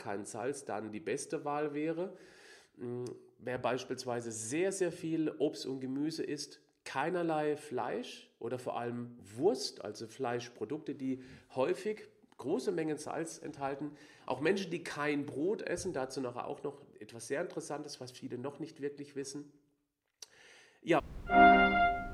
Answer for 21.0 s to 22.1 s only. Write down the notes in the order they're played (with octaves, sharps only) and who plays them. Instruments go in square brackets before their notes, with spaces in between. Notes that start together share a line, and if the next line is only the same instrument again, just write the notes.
[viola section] G3 C4 D#4 F5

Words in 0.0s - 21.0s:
kein Salz dann die beste Wahl wäre. Hm, wer beispielsweise sehr, sehr viel Obst und Gemüse isst, keinerlei Fleisch oder vor allem Wurst, also Fleischprodukte, die häufig große Mengen Salz enthalten. Auch Menschen, die kein Brot essen, dazu nachher auch noch etwas sehr Interessantes, was viele noch nicht wirklich wissen. Ja,